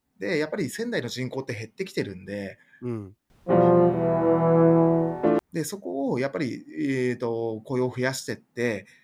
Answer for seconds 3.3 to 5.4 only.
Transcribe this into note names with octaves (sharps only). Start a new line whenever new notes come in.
E2 B2 F3 G3
E3
E3 A3 D4 F4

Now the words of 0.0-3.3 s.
で、やっぱり仙台の人口って減ってきてるんで、うん。